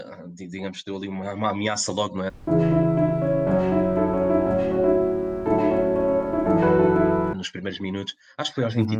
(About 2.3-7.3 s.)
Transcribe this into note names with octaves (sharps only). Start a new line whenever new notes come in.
E2 C#3 E3 E4
E4
E4
C#4
F#2 F#3 C#4
E4
E4 A4
C#4 F#4
E4
A2 F#3 C#4
C#4 F#4
E4
A2 F#3 E4 A4
E4
C#4 F#4
C#4
C#4
C#4
E4
F#2 E3 E4 A4
F#4 B4
E4 A4
E4 A4